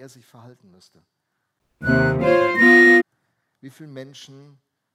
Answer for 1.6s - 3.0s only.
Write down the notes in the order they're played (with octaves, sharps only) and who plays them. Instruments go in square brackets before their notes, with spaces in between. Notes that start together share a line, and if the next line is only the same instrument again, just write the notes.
[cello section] D#2 C3 [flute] F#6
[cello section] F4 C5 [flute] C#5
[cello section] B3 F4 [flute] A#6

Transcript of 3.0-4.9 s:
Wie viele Menschen